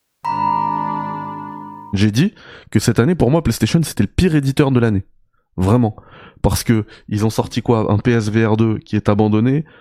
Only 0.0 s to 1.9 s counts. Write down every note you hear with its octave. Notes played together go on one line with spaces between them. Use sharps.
G#1 D4 A#5 B5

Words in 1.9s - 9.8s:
J'ai dit que cette année, pour moi, PlayStation, c'était le pire éditeur de l'année. Vraiment. Parce que ils ont sorti quoi? Un PSVR 2 qui est abandonné,